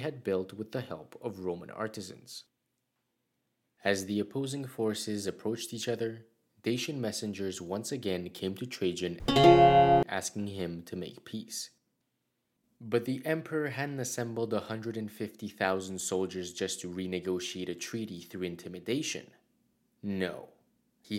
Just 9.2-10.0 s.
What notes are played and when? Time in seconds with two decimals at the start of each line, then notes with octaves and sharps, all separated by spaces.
9.28 C#4
9.36 C#3
9.44 F3